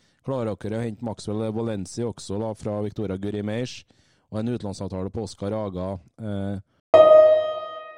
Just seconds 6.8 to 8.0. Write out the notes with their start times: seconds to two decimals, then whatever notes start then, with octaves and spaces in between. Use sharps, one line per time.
6.94 D#5